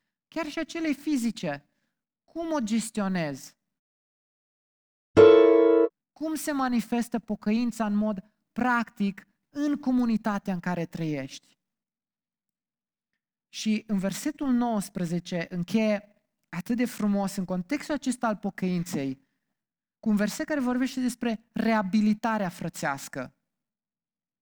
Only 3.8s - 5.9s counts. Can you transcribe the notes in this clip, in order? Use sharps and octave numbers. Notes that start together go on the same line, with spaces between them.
E4 F4 A4 A#4 C#5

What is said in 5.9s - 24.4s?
Cum se manifestă pocăința în mod practic în comunitatea în care trăiești? Și în versetul 19 încheie atât de frumos în contextul acesta al pocăinței, cu un verset care vorbește despre reabilitarea frățească.